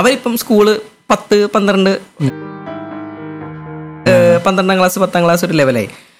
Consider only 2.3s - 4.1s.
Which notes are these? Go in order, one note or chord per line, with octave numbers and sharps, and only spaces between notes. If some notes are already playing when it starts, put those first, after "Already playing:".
Already playing: G#2 D#3 G4
G3
G#2 E4
G#2
D#3
D#2
D#3